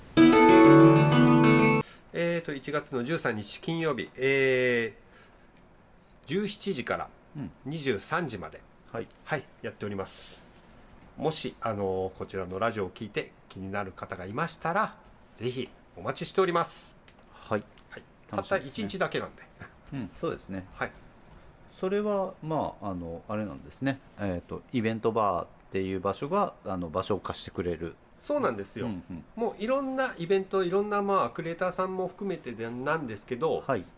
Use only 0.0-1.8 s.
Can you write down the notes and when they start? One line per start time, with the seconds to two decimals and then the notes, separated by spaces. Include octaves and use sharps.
0.17 B3 E4
0.32 B3 A4
0.49 F#3 F#4
0.64 D3
0.80 E3
0.96 A3
1.12 B3 B4
1.27 B3
1.44 A3
1.59 A3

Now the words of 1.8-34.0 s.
えーと、1月の13日金曜日、えー、17時からうん。23時まで、はい。はい、やっております。もし、あのーこちらのラジオを聞いて気になる方がいましたら、ぜひお待ちしております。はい、はい。たった楽しみですね。1日だけなんで。うん、そうですね。はい。それはまああのあれなんですね。えっ、とイベントバーっていう場所があの場所を貸してくれる。そうなんですよ。うんうん。もういろんなイベントいろんなまあクリエイターさんも含めてでなんですけど、はい。